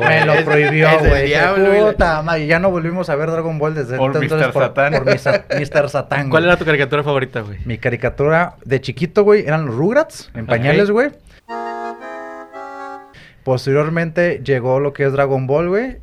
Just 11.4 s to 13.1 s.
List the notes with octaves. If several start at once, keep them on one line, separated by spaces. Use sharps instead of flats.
A#3 F4 G#4 A#5
A#5
G#5
C4 E4 G#4 G5
C#4 G4 E5
C#5